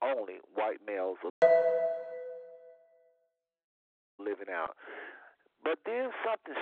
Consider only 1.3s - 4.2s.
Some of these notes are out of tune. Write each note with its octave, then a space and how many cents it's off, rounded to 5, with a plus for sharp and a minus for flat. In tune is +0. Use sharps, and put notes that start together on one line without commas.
B4 +25 E5 +0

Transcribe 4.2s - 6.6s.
living out. But then something